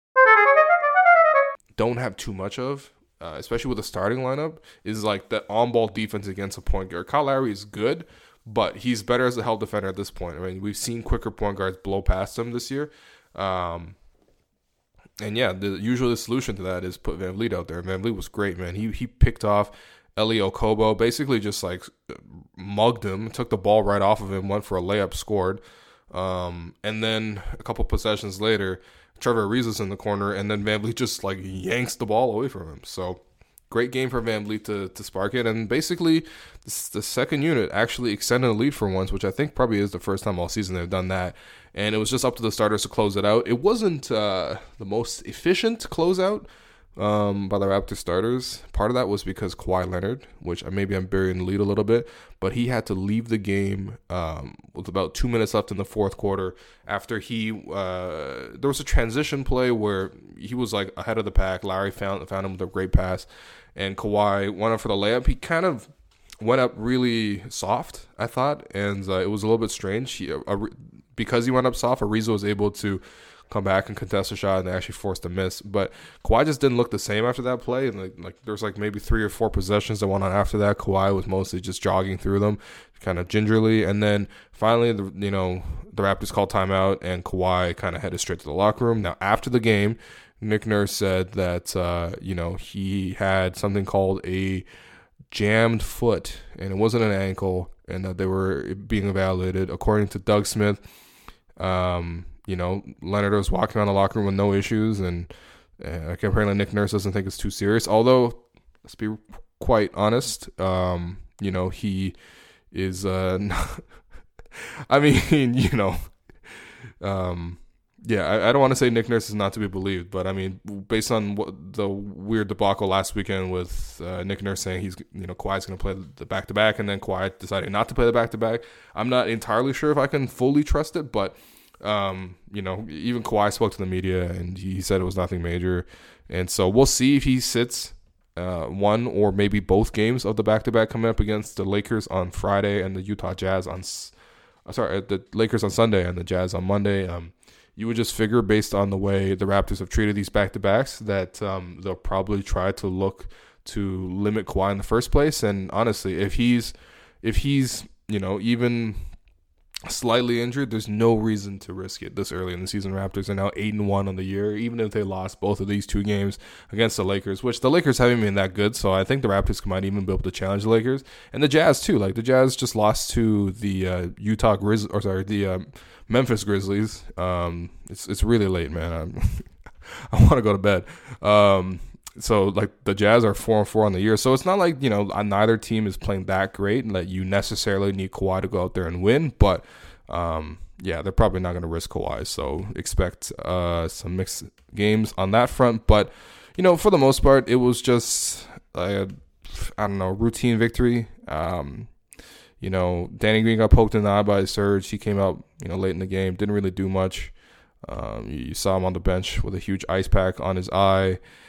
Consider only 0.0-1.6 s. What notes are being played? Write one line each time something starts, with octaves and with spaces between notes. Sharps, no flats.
C5
A4
G#4
C#5
D#5
F5
D5
F#5
F5
E5
D#5
C#5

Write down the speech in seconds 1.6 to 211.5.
don't have too much of, uh, especially with the starting lineup, is like that on ball defense against a point guard. Kyle Lowry is good, but he's better as a help defender at this point. I mean, we've seen quicker point guards blow past him this year. Um, and yeah, the usually the solution to that is put VanVleet out there. VanVleet was great, man. He he picked off Elie Okobo, basically just like mugged him, took the ball right off of him, went for a layup, scored. Um, and then a couple possessions later, Trevor Ariza's in the corner, and then VanVleet just like yanks the ball away from him. So great game for VanVleet to, to spark it. And basically, this, the second unit actually extended a lead for once, which I think probably is the first time all season they've done that. And it was just up to the starters to close it out. It wasn't uh, the most efficient closeout um, by the Raptor starters. Part of that was because Kawhi Leonard, which maybe I'm burying the lead a little bit, but he had to leave the game um, with about two minutes left in the fourth quarter after he uh, there was a transition play where he was like ahead of the pack. Larry found found him with a great pass, and Kawhi went up for the layup. He kind of went up really soft, I thought, and uh, it was a little bit strange. He, uh, because he went up soft, Ariza was able to come back and contest a shot and actually forced a miss. But Kawhi just didn't look the same after that play. And like, like there's like maybe three or four possessions that went on after that. Kawhi was mostly just jogging through them, kind of gingerly. And then finally, the you know the Raptors called timeout and Kawhi kind of headed straight to the locker room. Now after the game, Nick Nurse said that uh, you know he had something called a jammed foot and it wasn't an ankle and that they were being evaluated according to Doug Smith. Um, you know, Leonard was walking around the locker room with no issues, and uh, apparently Nick Nurse doesn't think it's too serious. Although, let's be quite honest, um, you know, he is. Uh, I mean, you know, um, yeah, I, I don't want to say Nick Nurse is not to be believed, but I mean, based on what the weird debacle last weekend with uh, Nick Nurse saying he's, you know, Kawhi's going to play the back to back, and then Kawhi deciding not to play the back to back, I'm not entirely sure if I can fully trust it, but um, you know, even Kawhi spoke to the media and he said it was nothing major. And so we'll see if he sits uh, one or maybe both games of the back to back coming up against the Lakers on Friday and the Utah Jazz on, uh, sorry, uh, the Lakers on Sunday and the Jazz on Monday. Um, you would just figure based on the way the Raptors have treated these back to backs that um, they'll probably try to look to limit Kawhi in the first place. And honestly, if he's if he's you know even slightly injured, there's no reason to risk it this early in the season. Raptors are now eight and one on the year, even if they lost both of these two games against the Lakers, which the Lakers haven't been that good. So I think the Raptors might even be able to challenge the Lakers and the Jazz too. Like the Jazz just lost to the uh, Utah Grizz or sorry the uh, Memphis Grizzlies. Um, it's it's really late, man. i want to go to bed. Um, so like the Jazz are four and four on the year, so it's not like you know neither team is playing that great, and that you necessarily need Kawhi to go out there and win. But um, yeah, they're probably not going to risk Kawhi, so expect uh, some mixed games on that front. But you know, for the most part, it was just a, I don't know routine victory. Um, you know, Danny Green got poked in the eye by Serge. He came out you know late in the game, didn't really do much. Um, you saw him on the bench with a huge ice pack on his eye.